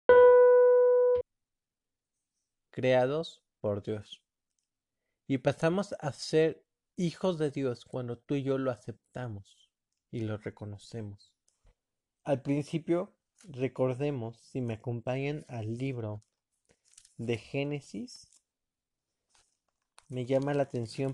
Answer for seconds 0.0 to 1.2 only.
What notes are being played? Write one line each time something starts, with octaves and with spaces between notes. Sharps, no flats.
B4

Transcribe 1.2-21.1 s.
creados por Dios. Y pasamos a ser hijos de Dios cuando tú y yo lo aceptamos y lo reconocemos. Al principio, recordemos, si me acompañan al libro de Génesis me llama la atención